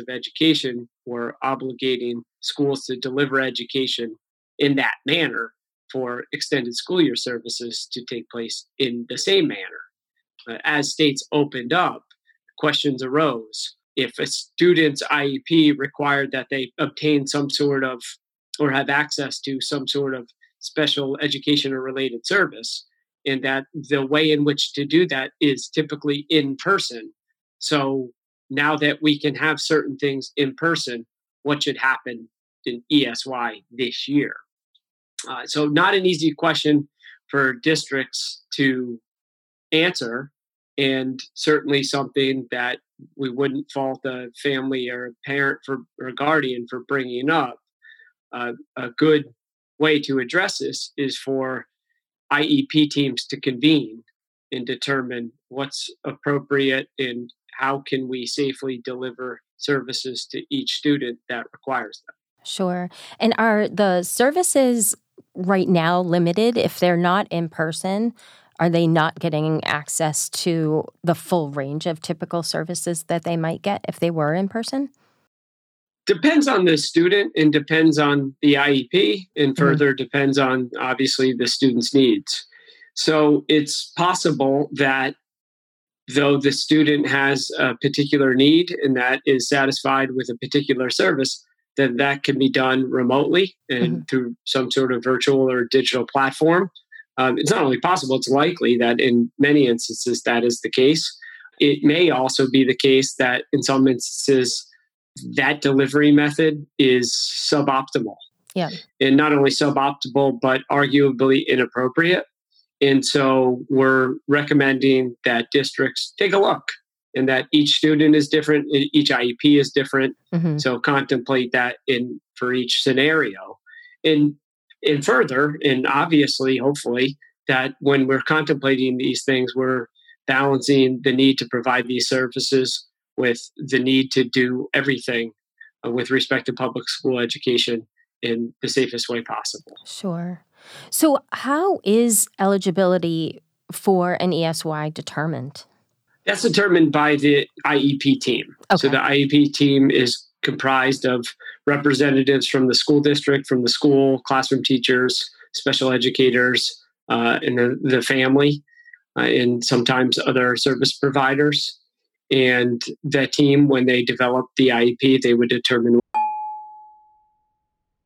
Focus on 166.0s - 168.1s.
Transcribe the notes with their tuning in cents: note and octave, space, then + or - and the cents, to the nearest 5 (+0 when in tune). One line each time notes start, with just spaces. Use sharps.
G#5 +45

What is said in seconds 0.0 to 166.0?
of education were obligating schools to deliver education in that manner for extended school year services to take place in the same manner. Uh, as states opened up, questions arose. If a student's IEP required that they obtain some sort of or have access to some sort of special education or related service, and that the way in which to do that is typically in person, so now that we can have certain things in person, what should happen in ESY this year? Uh, so, not an easy question for districts to answer, and certainly something that we wouldn't fault a family or a parent for or guardian for bringing up. Uh, a good way to address this is for IEP teams to convene and determine what's appropriate and how can we safely deliver services to each student that requires them. Sure. And are the services right now limited if they're not in person? Are they not getting access to the full range of typical services that they might get if they were in person? Depends on the student and depends on the IEP, and mm-hmm. further mm-hmm. depends on obviously the student's needs. So it's possible that though the student has a particular need and that is satisfied with a particular service, then that can be done remotely and mm-hmm. through some sort of virtual or digital platform. Um, it's not only possible, it's likely that in many instances that is the case. It may also be the case that in some instances that delivery method is suboptimal. Yeah. And not only suboptimal, but arguably inappropriate. And so we're recommending that districts take a look and that each student is different, each IEP is different. Mm-hmm. So contemplate that in for each scenario. And and further, and obviously, hopefully, that when we're contemplating these things, we're balancing the need to provide these services with the need to do everything uh, with respect to public school education in the safest way possible. Sure. So, how is eligibility for an ESY determined? That's determined by the IEP team. Okay. So, the IEP team is comprised of representatives from the school district, from the school, classroom teachers, special educators, uh, and the, the family, uh, and sometimes other service providers. And that team, when they develop the IEP, they would determine